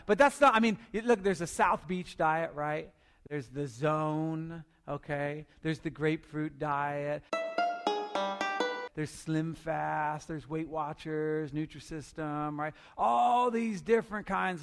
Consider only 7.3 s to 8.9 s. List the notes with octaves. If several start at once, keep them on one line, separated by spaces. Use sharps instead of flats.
E5
F5
G#4
G3
G4
B4